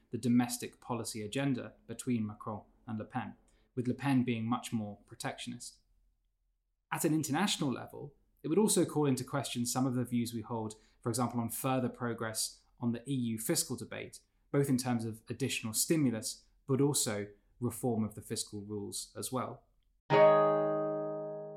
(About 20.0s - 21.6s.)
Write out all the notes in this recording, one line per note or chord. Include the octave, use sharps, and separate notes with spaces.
D#3 G#3 D#4 G#4 C#5